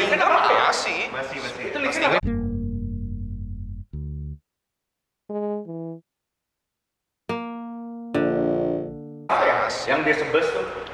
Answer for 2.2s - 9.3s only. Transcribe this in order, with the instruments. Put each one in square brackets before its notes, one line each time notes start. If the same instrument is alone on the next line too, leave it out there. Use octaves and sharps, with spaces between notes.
[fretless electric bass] F1 G2 B2 A#3
D2
[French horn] G#3
E3
[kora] A#3
[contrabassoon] A#1 [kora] D3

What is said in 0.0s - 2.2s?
tiga kan masih. Masih masih. Itu Livin apa ya?